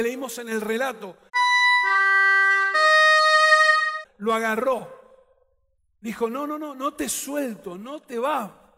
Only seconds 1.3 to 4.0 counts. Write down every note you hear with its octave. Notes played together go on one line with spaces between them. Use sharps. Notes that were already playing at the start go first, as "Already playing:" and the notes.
B5
G4
D#5